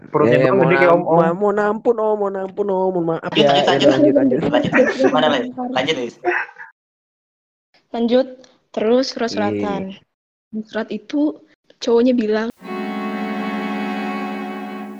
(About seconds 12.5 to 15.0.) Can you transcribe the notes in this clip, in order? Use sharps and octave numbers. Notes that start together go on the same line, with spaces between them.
F#3 G#3 A3 C4 C#4 F#4